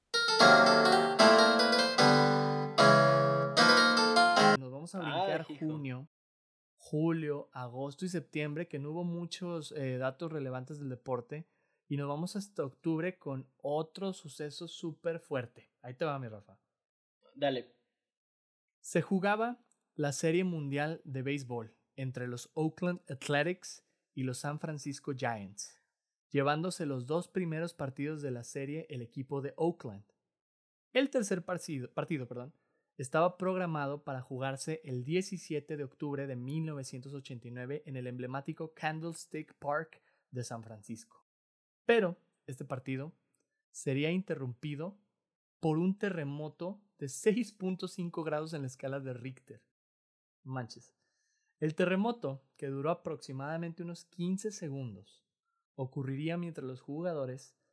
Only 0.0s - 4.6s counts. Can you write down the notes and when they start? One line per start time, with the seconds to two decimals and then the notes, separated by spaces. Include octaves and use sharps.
0.14 A#4
0.28 A4
0.39 C3 D#3 F#3 A#3 C#4 A#4
0.66 A4
0.85 F#4
0.92 G4
1.19 A#2 F3 A3 C4 E4 A4
1.39 A#4
1.59 B4
1.72 B4
1.79 C5
1.98 D3 G3 B3 B4
2.78 C#3 E3 G#3 C#4
3.57 F3 A#3 D#4 B4
3.69 B4
3.77 A#4
3.97 A4
4.16 F4
4.37 D#3 G#3 C4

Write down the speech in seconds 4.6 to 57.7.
nos vamos a brincar junio, julio, agosto y septiembre, que no hubo muchos eh, datos relevantes del deporte, y nos vamos hasta octubre con otro suceso súper fuerte. Ahí te va, mi Rafa. Dale. Se jugaba la Serie Mundial de Béisbol entre los Oakland Athletics y los San Francisco Giants, llevándose los dos primeros partidos de la serie el equipo de Oakland. El tercer partido, partido perdón, estaba programado para jugarse el 17 de octubre de 1989 en el emblemático Candlestick Park de San Francisco. Pero este partido sería interrumpido por un terremoto de 6.5 grados en la escala de Richter. Manches. El terremoto, que duró aproximadamente unos 15 segundos, ocurriría mientras los jugadores